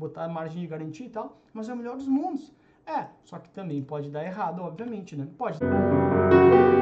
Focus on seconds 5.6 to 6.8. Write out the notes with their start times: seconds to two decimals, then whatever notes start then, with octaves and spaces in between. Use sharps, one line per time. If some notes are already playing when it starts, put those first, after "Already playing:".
Already playing: F#2 C#3 G3 B3
5.72 G3
5.91 C#3
6.11 F#2
6.31 C#3 F#4
6.51 B3 G4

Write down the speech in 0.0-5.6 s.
botar margem de garantia e tal, mas é o melhor dos mundos. É, só que também pode dar errado, obviamente, né? Pode